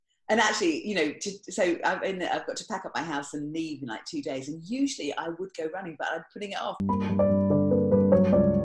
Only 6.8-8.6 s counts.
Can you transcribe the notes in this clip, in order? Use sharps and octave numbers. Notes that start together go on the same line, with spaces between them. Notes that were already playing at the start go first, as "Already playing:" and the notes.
Already playing: G2
A#3 B5
G2
D5
G2
D3 D5
A#3 B4
G2 B4
F#3 C#5
C#2 D5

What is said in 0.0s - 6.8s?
And actually, you know, to, so I've, I've got to pack up my house and leave in like two days. And usually I would go running, but I'm putting it off.